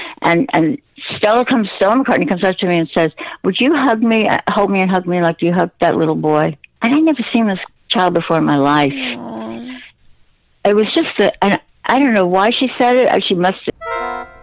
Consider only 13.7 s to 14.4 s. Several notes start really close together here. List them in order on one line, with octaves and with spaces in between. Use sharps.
E5 A#4 C5 F4 B3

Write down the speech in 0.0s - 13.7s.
And and Stella comes, Stella McCartney comes up to me and says, "Would you hug me, uh, hold me, and hug me like you hugged that little boy?" And I'd never seen this child before in my life. It was just a, and I don't know why she said it. She must.